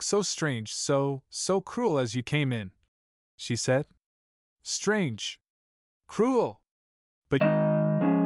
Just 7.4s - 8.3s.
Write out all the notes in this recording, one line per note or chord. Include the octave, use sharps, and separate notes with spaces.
D#3 G#3 D#4 D#5
F3 G#3 C#4